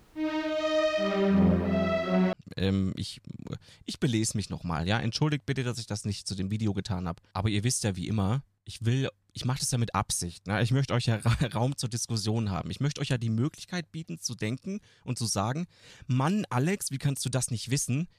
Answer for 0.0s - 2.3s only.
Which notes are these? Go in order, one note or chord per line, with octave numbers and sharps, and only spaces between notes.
D#4
D#5
G3
F2
E5
F#3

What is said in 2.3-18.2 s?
Ähm, ich, ich belese mich nochmal, ja. Entschuldigt bitte, dass ich das nicht zu dem Video getan habe. Aber ihr wisst ja wie immer, ich will ich mache das ja mit Absicht. Ne? Ich möchte euch ja Raum zur Diskussion haben. Ich möchte euch ja die Möglichkeit bieten, zu denken und zu sagen, Mann, Alex, wie kannst du das nicht wissen?